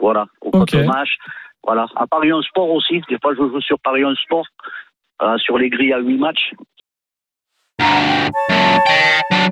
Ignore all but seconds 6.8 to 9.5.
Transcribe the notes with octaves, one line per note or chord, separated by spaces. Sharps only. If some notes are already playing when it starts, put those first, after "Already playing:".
D2 G2 F#5 A#5
G5
C#5 A5
F#2 A#2
D#5 G5
F#3 D4